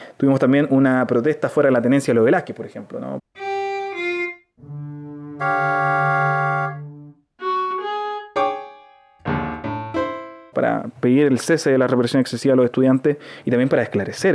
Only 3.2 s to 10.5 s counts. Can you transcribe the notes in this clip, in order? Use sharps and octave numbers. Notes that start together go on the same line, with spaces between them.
G4
F4
D3
G4 C#5 F5
F#4
G#4
G#4 C#5 G5 D6
A#1 D#2 D3
A2
E4 C5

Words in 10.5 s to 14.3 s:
para pedir el cese de la represión excesiva a los estudiantes y también para esclarecer